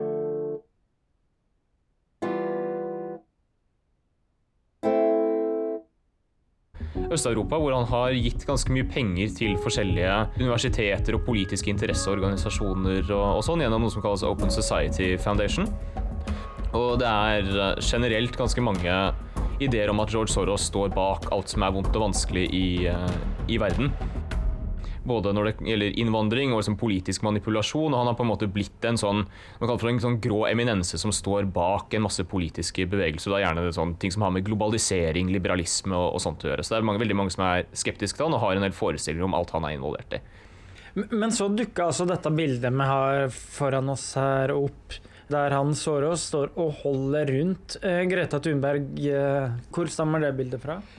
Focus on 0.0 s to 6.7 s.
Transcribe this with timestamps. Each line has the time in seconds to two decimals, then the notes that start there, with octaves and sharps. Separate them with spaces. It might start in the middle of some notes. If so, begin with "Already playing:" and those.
Already playing: D3 F3 A3
2.22 E3 G3 B3 F4
4.83 A3 C4 E4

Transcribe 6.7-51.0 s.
Øst-Europa hvor han har gitt ganske mye penger til forskjellige universiteter og politiske interesseorganisasjoner og, og sånn gjennom noe som kalles Open Society Foundation. Og det er uh, generelt ganske mange ideer om at George Soros står bak alt som er vondt og vanskelig i, i verden både når det gjelder innvandring og liksom politisk manipulasjon. og Han har på en måte blitt en sånn, en sånn grå eminense som står bak en masse politiske bevegelser. Det er gjerne sånn, ting som har med globalisering, liberalisme og, og sånt å gjøre. Så det er mange, veldig mange som er skeptiske til han og har en del forestillinger om alt han er involvert i. Men så dukka altså dette bildet vi har foran oss her opp, der han Soros står og holder rundt eh, Greta Thunberg. Eh, hvor stammer det bildet fra?